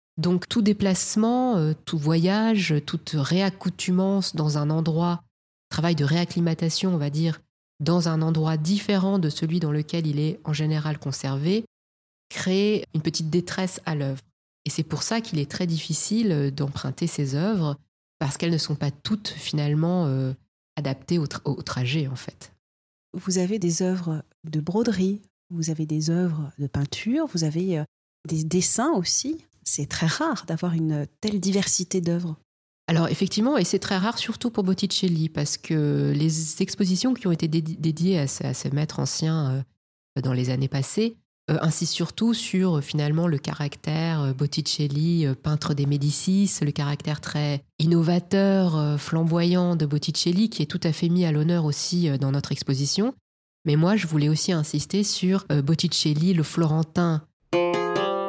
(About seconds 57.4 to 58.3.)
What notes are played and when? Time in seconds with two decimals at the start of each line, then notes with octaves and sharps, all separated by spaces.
57.53 F3
57.74 G#4
57.96 G3